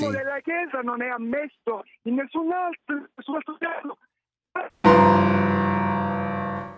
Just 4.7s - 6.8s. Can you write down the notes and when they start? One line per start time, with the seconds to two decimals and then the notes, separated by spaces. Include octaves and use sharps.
4.84 F#1 G2 F3 B4 A#5 C6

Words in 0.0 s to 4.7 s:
relativismo della Chiesa non è ammesso in nessun altro, nessun altro piano.